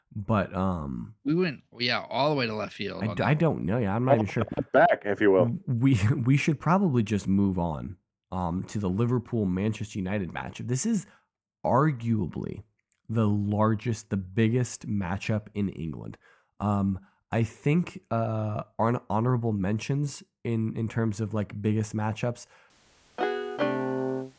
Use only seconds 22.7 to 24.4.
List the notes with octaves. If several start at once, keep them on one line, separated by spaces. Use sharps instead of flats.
B3 F#4 G#4
C3 A3 D4 G4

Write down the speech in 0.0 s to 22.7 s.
but um, We went, yeah, all the way to left field. I, on I that one. don't know. Yeah, I'm not even sure. Back, if you will. We we should probably just move on um, to the Liverpool Manchester United matchup. This is arguably the largest, the biggest matchup in England. Um, I think uh, hon- honorable mentions in in terms of like biggest matchups